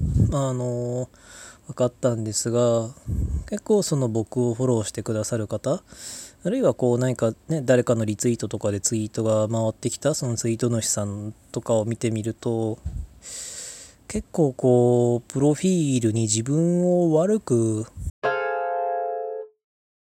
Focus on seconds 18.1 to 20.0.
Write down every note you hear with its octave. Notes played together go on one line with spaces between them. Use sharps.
G#4 A4 C5 F5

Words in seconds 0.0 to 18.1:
あの、分かったんですが、結構その僕をフォローしてくださる方、あるいはこう何かね、誰かのリツイートとかでツイートが回ってきたそのツイート主さんとかを見てみると、結構こう、プロフィールに自分を悪く